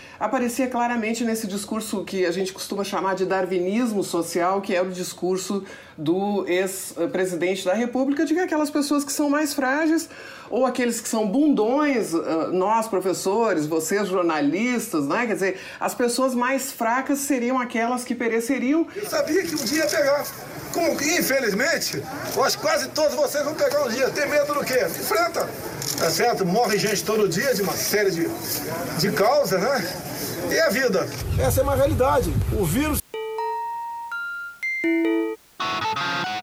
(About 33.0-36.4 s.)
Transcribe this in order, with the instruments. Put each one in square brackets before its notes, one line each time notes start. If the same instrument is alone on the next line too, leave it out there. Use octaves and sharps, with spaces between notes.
[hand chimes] A4
A#5
F6
C7
E4
A4
[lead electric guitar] E4 F#4
G#2 A4
C#3 F3
G#2 F#5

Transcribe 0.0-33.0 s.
aparecia claramente nesse discurso que a gente costuma chamar de darwinismo social, que é o discurso do ex-presidente da República, de que aquelas pessoas que são mais frágeis ou aqueles que são bundões, ah, nós professores, vocês jornalistas, né? Quer dizer, as pessoas mais fracas seriam aquelas que pereceriam. Eu sabia que um dia ia pegar. Como que, infelizmente, que quase todos vocês vão pegar um dia. Tem medo do quê? Enfrenta. Tá certo? Morre gente todo dia de uma série de, de causas, né? E a vida? Essa é uma realidade. O vírus